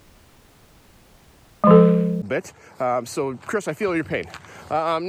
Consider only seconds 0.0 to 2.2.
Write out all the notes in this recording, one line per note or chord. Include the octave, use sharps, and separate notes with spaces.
F3 G#3 A4